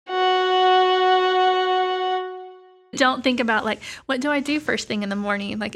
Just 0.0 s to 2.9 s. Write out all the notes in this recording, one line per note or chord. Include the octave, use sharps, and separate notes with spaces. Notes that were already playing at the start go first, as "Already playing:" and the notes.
F#4 F#5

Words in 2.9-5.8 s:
don't think about like what do I do first thing in the morning? Like